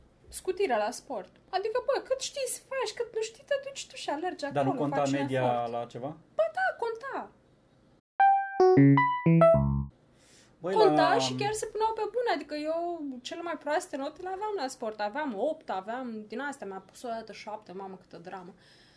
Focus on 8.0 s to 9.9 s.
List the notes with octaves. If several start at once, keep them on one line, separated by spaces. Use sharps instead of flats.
G5
F#4
C#3
B5
E3
E5
C#2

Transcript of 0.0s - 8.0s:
scutire la sport. Adică, bă, cât știi să faci, cât nu știi, te duci tu și alergi acolo, Dar nu conta faci un media efort. la ceva? Da, conta.